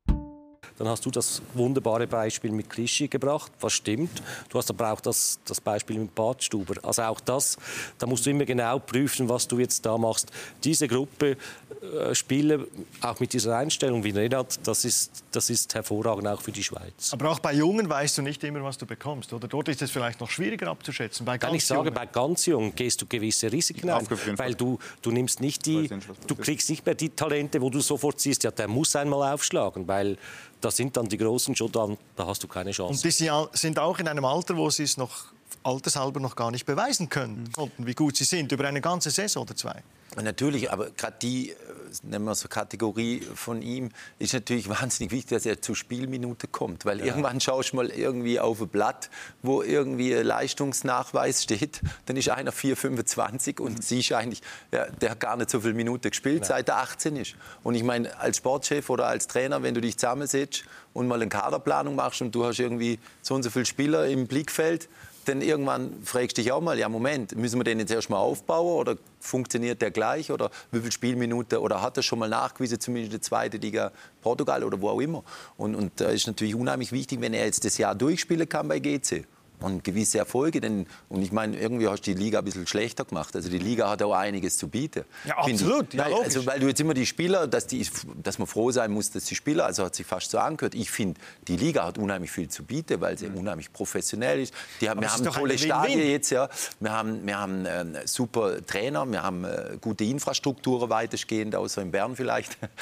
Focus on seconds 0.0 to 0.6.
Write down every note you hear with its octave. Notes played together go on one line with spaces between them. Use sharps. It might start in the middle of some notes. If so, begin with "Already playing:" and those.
D4